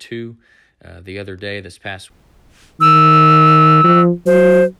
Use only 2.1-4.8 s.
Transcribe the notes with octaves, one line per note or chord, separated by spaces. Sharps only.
D#3 E6
F3
F#3 C5